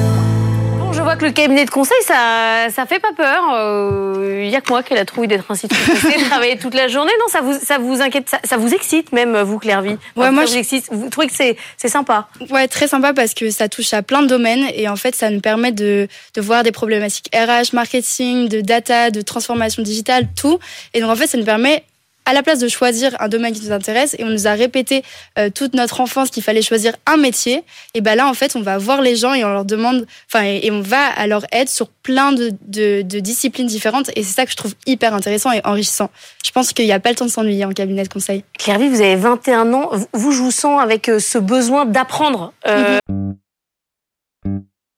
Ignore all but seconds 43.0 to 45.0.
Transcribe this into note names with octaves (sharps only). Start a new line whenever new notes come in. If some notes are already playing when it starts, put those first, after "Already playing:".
G2
G2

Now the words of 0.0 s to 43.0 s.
vois que le cabinet de conseil, ça, ça fait pas peur. Il euh, y a que moi qui a la trouille d'être ainsi de travailler toute la journée. Non, ça vous, ça vous inquiète, ça, vous excite même, vous, Clairvy. Ouais, moi, je... vous, trouvez que c'est, c'est sympa Ouais, très sympa parce que ça touche à plein de domaines et en fait, ça nous permet de, de voir des problématiques RH, marketing, de data, de transformation digitale, tout. Et donc, en fait, ça nous permet à la place de choisir un domaine qui nous intéresse, et on nous a répété euh, toute notre enfance qu'il fallait choisir un métier, et ben là, en fait, on va voir les gens et on leur demande, enfin, et, on va à leur aide sur plein de, de, de disciplines différentes, et c'est ça que je trouve hyper intéressant et enrichissant. Je pense qu'il n'y a pas le temps de s'ennuyer en cabinet de conseil. Clairvy, vous avez 21 ans, vous, je vous sens avec euh, ce besoin d'apprendre euh,